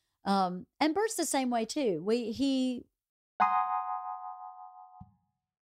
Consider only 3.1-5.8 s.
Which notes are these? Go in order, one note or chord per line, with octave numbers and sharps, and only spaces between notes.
F#5 G#5 A#5 C6 D#6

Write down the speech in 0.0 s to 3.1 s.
Um, and Bert's the same way too. We he